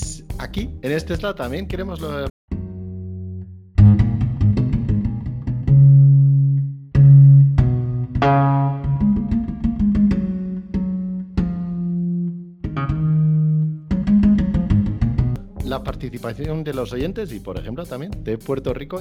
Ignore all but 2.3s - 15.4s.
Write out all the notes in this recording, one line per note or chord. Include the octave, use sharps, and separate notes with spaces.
F#2
G#2
A#2
B2
G#2
B2
A#2
G#2
A#2
B2
B2
C#3
C#3
B2
B2
C#3
C#3
G#3
A#3
A#3
A#3
A#3
G#3
G#3
F#3
F#3
F3
D#3
C#3
D#3
F#3
G#3
G#3
F#3
F3
G#2
G#2
A#2
B2